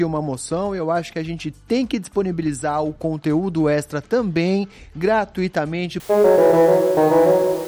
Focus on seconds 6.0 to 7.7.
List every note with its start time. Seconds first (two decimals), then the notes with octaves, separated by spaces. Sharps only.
6.09 G#3
6.24 F#3
6.38 E3
6.53 E3
6.67 F#3
6.97 D#3
7.11 E3
7.26 F#3